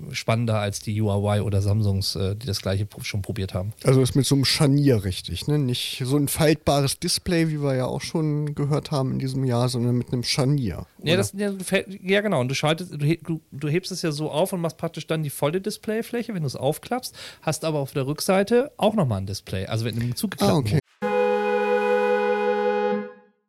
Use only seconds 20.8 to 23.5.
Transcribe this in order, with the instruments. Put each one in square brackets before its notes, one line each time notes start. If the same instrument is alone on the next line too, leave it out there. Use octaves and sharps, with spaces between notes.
[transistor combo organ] G#3 [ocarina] B4